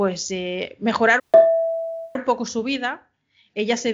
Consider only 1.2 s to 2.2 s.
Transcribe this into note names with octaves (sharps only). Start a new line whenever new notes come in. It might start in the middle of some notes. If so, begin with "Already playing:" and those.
E5